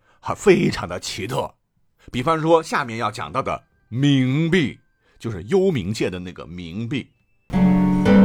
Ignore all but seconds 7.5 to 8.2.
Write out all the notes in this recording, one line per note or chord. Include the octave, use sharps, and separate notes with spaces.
C#3 F#3 A3 D4
A#2 G3 C4 D#4 A4 B4